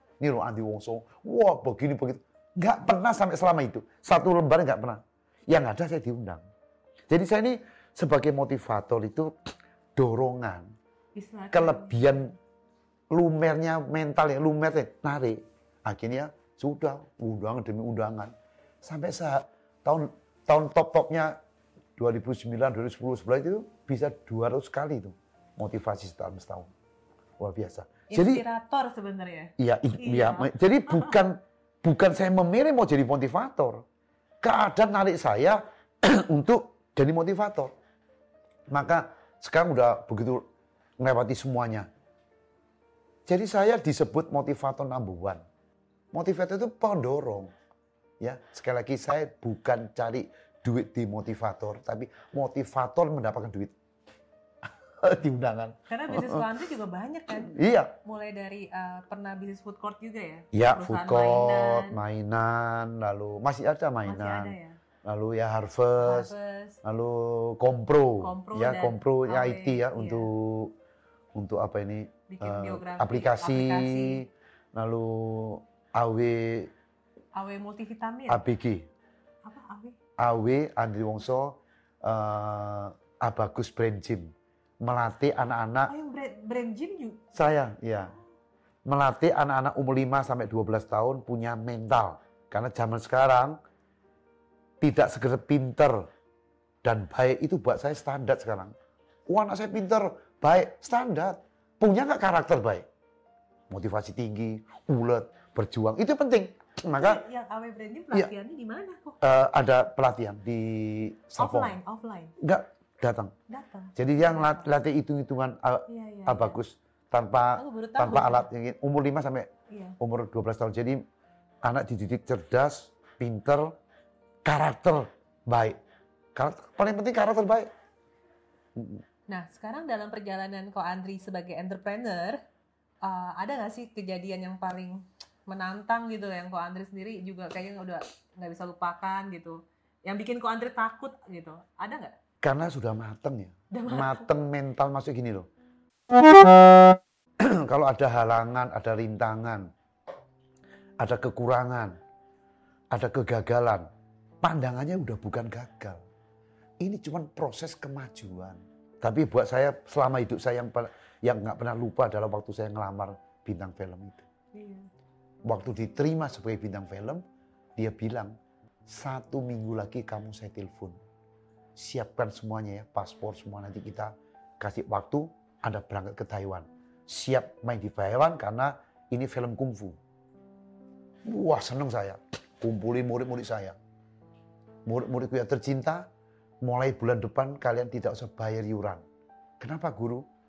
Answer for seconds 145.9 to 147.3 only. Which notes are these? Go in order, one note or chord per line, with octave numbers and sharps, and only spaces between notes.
B3
D#4
G4
F#3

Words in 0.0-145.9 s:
Ini loh Andi Wongso, wah begini begitu. Nggak pernah sampai selama itu. Satu lembar nggak pernah. Yang ada saya diundang. Jadi saya ini sebagai motivator itu dorongan, Istilahnya. kelebihan lumernya mental ya, lumernya narik. Akhirnya sudah undangan demi undangan. Sampai saat tahun tahun top-topnya 2009, 2010, 11 itu bisa 200 kali itu motivasi setahun setahun. Luar biasa. Jadi Inspirator sebenarnya. Iya, Iya. iya. Jadi bukan bukan saya memilih mau jadi motivator. Keadaan narik saya untuk jadi motivator. Maka sekarang udah begitu melewati semuanya. Jadi saya disebut motivator number. Motivator itu pendorong. Ya, sekali lagi saya bukan cari duit di motivator, tapi motivator mendapatkan duit di undangan. Karena bisnis country juga banyak kan. Iya, Mulai dari eh, pernah bisnis food court juga ya. Ya, Perusahaan food court, mainan. mainan, lalu masih ada mainan. Masih ada ya. Lalu ya harvest, Harvest. lalu kompro, Kompro ya dan kompro ya AW, IT ya iya. untuk untuk apa ini Bikin biografi, aplikasi, aplikasi. lalu AW AW multivitamin. ABG, Apa AW? AW Andri Wongso eh, Abagus Brain Gym melatih anak-anak Oh yang brand, brand gym juga. Saya, ya. Melatih anak-anak umur 5 sampai 12 tahun punya mental. Karena zaman sekarang tidak sekedar pinter dan baik itu buat saya standar sekarang. Wah, anak saya pinter, baik, standar. Punya nggak karakter baik? Motivasi tinggi, ulet, berjuang, itu penting. Maka yang AW brand gym Iya. pelatihannya di mana kok? eh, ada pelatihan di Serpong. Offline, offline. Nggak datang. Datang. Jadi yang lat- latih hitung-hitungan iya. ah, bagus tanpa tahu. tanpa alat yang umur 5 sampai Iya. umur 12 tahun. Jadi anak dididik cerdas, pinter, karakter baik. Karakter, paling penting karakter baik. Nah, sekarang dalam perjalanan Ko Andri sebagai entrepreneur, uh, ada nggak sih kejadian yang paling menantang gitu yang Ko Andri sendiri juga kayaknya udah nggak bisa lupakan gitu, yang bikin Ko Andri takut gitu, ada nggak? Karena sudah mateng ya. Udah Mateng mental masuk gini loh.